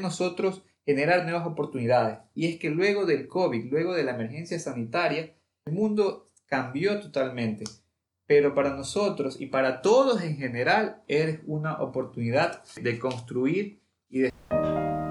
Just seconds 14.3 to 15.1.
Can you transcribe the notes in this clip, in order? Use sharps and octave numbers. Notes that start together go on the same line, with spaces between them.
D#2 D#3 G3 D#5
F5